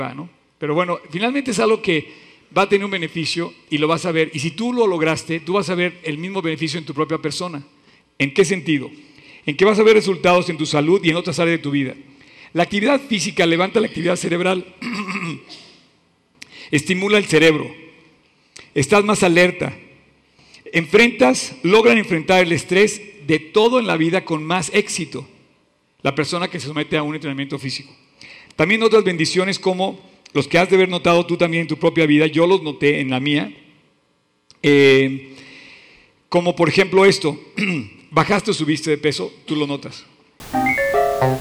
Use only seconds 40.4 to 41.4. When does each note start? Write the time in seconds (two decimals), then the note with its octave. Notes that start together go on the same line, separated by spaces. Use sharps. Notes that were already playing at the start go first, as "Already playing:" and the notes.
40.53 B2 C4 D#4 G5
40.66 C7 C#7
40.78 C#5 A6
40.94 G#4 C#5 D5 E5 F5 D6
41.22 C3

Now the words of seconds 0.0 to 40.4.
va, ¿no? Pero bueno, finalmente es algo que va a tener un beneficio y lo vas a ver. Y si tú lo lograste, tú vas a ver el mismo beneficio en tu propia persona. ¿En qué sentido? En que vas a ver resultados en tu salud y en otras áreas de tu vida. La actividad física levanta la actividad cerebral, estimula el cerebro, estás más alerta, enfrentas, logran enfrentar el estrés de todo en la vida con más éxito. La persona que se somete a un entrenamiento físico. También otras bendiciones como los que has de haber notado tú también en tu propia vida, yo los noté en la mía, eh, como por ejemplo esto, bajaste o subiste de peso, tú lo notas.